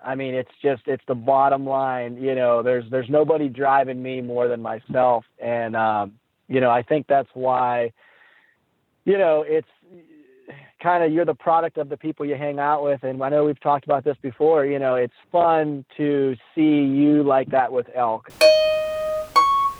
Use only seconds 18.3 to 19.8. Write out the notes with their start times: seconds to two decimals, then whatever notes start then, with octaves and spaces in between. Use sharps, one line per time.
18.41 D#5
19.36 C#6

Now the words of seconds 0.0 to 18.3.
I mean, it's just it's the bottom line. You know, there's there's nobody driving me more than myself, and um, you know, I think that's why you know, it's kind of you're the product of the people you hang out with. And I know we've talked about this before. You know, it's fun to see you like that with elk.